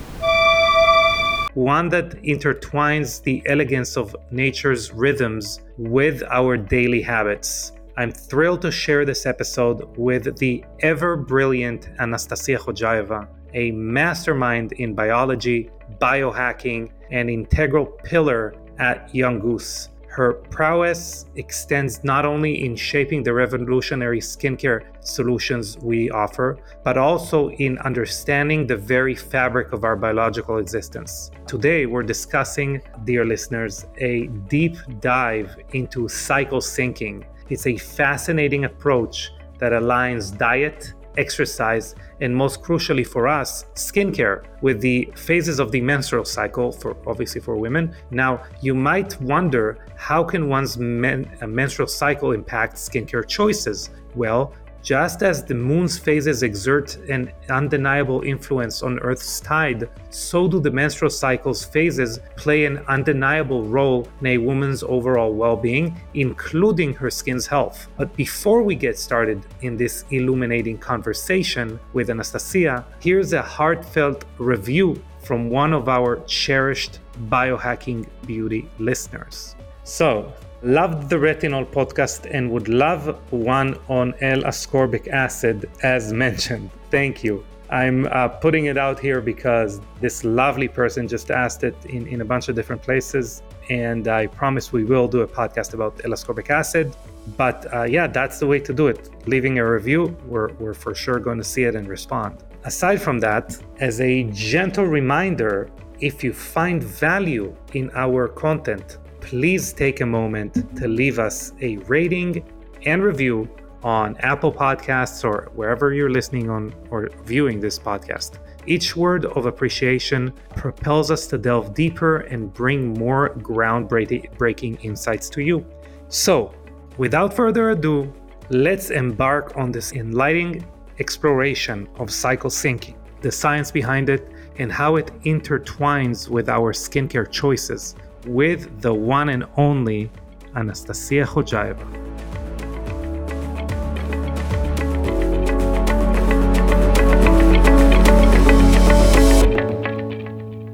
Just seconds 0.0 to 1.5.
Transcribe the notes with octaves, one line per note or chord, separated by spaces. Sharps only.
E5 D6